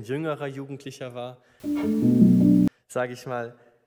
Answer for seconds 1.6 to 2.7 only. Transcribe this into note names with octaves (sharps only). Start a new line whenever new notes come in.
D4
A3
B2
B1
D4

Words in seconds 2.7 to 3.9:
sage ich mal,